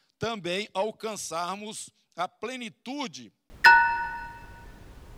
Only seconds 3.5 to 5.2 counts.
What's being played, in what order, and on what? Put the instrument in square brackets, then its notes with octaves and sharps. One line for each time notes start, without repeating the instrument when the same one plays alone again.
[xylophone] A5 A#5 F#6 A6 A#6